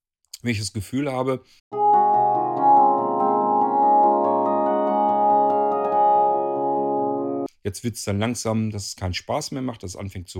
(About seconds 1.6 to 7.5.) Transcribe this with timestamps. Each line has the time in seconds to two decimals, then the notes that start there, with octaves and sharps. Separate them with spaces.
1.72 C3 G#4
1.93 G#3 F#4
2.14 C3 F#4
2.35 D#3 F4
2.56 D#3 C#4
2.77 G#3 C4
2.98 C3 A#3
3.19 G#3 C4
3.41 G#3
3.61 G#3 C#4
3.82 G#3 D#4
4.03 G#3 F4
4.24 A#2 C#5
4.45 G#3 D#5
4.66 G#3 F#5
4.87 G#3 F#5
5.08 C#3 G#5
5.29 C#3 F#5
5.50 C#3 F5
5.71 F#3 D#5
5.84 G#5
5.92 F3 F#5
6.14 C#3
6.34 F3
6.56 C#3
6.76 G#3
6.97 A#2
7.18 F3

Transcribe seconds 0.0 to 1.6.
Wenn ich das Gefühl habe,